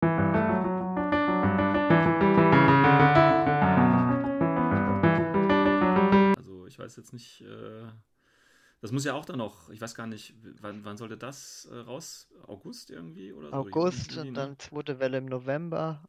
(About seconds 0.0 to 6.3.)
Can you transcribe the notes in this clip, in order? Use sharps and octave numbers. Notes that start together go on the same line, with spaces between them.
E3
G2
A3
F#3
F#3
F#3
D4
D4
F#3
G2
D4
D4
E3
E3
G3
E3
C#3
C#3
D3
D3
E4
D3
D3
F#2
B2
B2
C#4
C#4
E3
B3
G2
G2
E3
E3
G3
D4
D4
F#3
G3
G3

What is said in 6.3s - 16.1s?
Also ich weiß jetzt nicht, äh, das muss ja auch dann noch, ich weiß gar nicht, wann, wann sollte das äh, raus? August irgendwie oder so? August und dann zweite Welle im November.